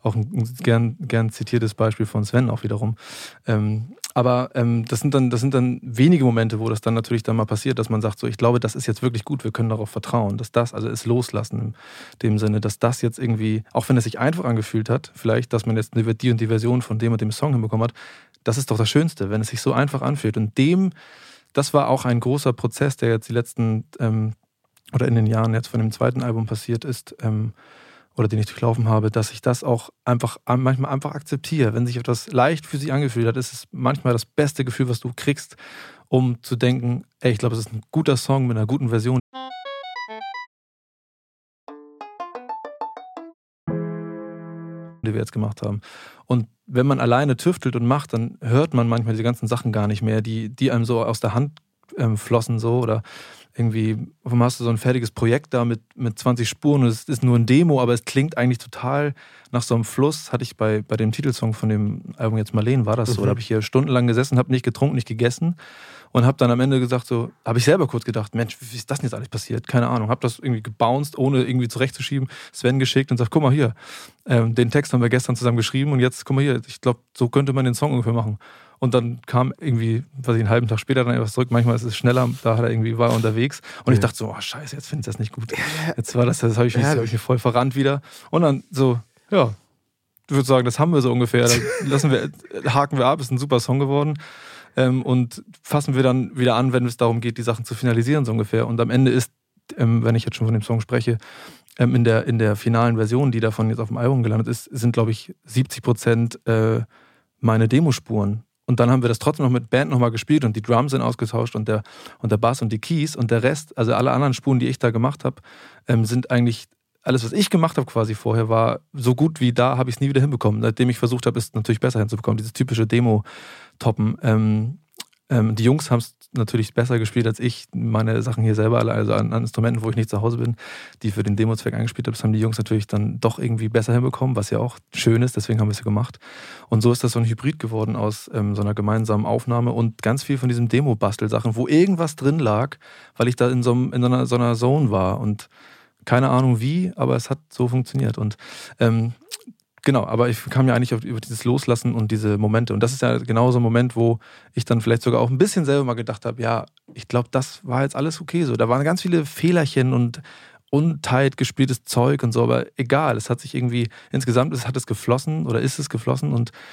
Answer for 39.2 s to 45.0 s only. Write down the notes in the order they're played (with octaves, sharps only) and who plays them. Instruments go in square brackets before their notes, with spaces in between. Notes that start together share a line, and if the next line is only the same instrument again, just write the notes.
[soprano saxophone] C4
F#5
C#5
F#5
B5
A3
G5
B5
[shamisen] D3
G#4
F4
B3
A5
D5
A5
F#5
E4
[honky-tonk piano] E3 G#3 C5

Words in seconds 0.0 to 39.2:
auch ein gern, gern zitiertes Beispiel von Sven auch wiederum. Ähm, aber ähm, das, sind dann, das sind dann wenige Momente, wo das dann natürlich dann mal passiert, dass man sagt, so, ich glaube, das ist jetzt wirklich gut, wir können darauf vertrauen, dass das, also es loslassen in dem Sinne, dass das jetzt irgendwie, auch wenn es sich einfach angefühlt hat, vielleicht, dass man jetzt die und die Version von dem und dem Song hinbekommen hat, das ist doch das Schönste, wenn es sich so einfach anfühlt. Und dem, das war auch ein großer Prozess, der jetzt die letzten ähm, oder in den Jahren jetzt von dem zweiten Album passiert ist, ähm, oder den ich durchlaufen habe, dass ich das auch einfach manchmal einfach akzeptiere. Wenn sich etwas leicht für sich angefühlt hat, ist es manchmal das beste Gefühl, was du kriegst, um zu denken, ey, ich glaube, es ist ein guter Song mit einer guten Version,